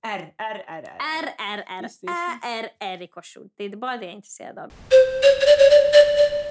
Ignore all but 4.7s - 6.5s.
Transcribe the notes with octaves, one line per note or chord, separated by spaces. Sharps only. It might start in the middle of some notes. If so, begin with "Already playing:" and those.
C5
C#5
C#5
D5
C#5
D5
D5
D5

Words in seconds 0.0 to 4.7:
R, R, R, R. R, R, R, Just det, just R, R i korsord. Det är bara det jag är intresserad av.